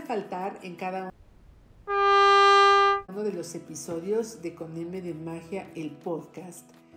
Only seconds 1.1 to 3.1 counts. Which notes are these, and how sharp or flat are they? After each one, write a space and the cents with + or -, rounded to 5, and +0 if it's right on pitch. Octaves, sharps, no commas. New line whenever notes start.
G4 +30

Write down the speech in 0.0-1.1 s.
faltar en cada